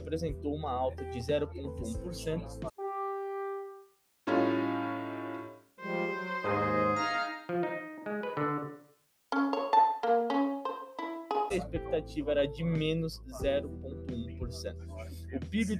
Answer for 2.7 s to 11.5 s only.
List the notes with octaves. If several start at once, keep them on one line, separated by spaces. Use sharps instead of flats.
G4
A2 G3 C#4 D#4 F4
F3 G3 G#3 C5
F#3
D#2 G#2 D#4 G#4 D#5
D#4 F5 A#5 F6
F3
D#4
G#3
B4
D3
C#4
C#5
A5
A#3
C#4
C5
E4
G#4